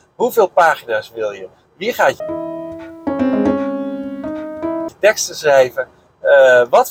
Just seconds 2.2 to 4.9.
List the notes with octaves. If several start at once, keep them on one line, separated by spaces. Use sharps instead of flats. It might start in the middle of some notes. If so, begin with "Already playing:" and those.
Already playing: D#5 E5
E4
C#4
C4
G#3
C#4
D#4
E4